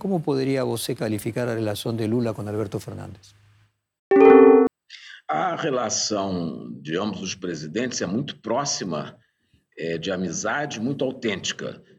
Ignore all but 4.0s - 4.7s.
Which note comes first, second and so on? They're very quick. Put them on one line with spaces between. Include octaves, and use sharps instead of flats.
G4 C#4 A4 A#4 C4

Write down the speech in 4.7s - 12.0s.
A relação de ambos os presidentes é muito próxima, é, de amizade, muito autêntica.